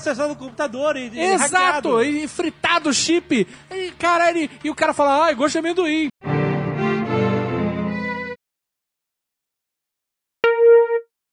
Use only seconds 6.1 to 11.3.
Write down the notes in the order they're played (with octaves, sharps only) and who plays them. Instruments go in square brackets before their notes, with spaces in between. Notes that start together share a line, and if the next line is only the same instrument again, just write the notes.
[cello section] F2 A#2 D3 E3 F#3 G4
A3 F4 G4
G2 B2 G3 D4 F4 A4
F2 G#3 C4
B4
[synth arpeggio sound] A#4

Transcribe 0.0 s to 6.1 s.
acessado o computador e, e Exato, hackeado. e fritado o chip. E, cara, ele, e o cara fala, ai, gosto de amendoim.